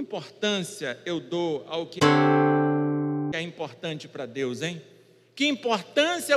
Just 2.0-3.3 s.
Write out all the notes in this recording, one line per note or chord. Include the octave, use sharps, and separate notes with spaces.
D3 C4 D4 G4 C5 C#5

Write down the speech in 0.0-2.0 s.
importância eu dou ao que